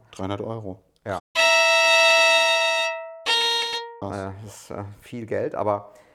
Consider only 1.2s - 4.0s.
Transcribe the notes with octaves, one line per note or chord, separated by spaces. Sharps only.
E5 A#5
A#4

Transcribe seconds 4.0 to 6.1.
Ja, äh, das ist äh, viel Geld, aber